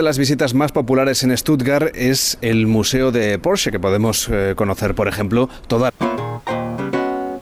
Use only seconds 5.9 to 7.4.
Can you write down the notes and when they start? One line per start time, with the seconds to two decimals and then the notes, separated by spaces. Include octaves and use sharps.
6.01 D2 A#3 B3 F4 C#5 E5
6.18 A#2 D#3 G#4
6.47 D#2 A#2 D#4 C5 G5 A#5
6.78 C#3 G3 B3
6.93 G#3 B3 C#4 F#4